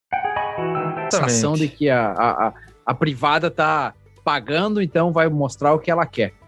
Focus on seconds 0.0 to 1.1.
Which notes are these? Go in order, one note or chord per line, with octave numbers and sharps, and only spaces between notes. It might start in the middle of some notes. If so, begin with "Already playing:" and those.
F#5 G5
G#4
D#5 G#5 B5 C#6
E3 F#4
D#3 E3 G#3 G5 E6
G4 C5 E5 G5 A5